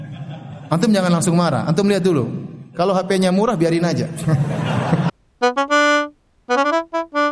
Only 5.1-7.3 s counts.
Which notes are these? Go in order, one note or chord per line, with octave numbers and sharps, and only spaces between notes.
B3
C#4
D4
B3
C#4
D4
E4
E4
D4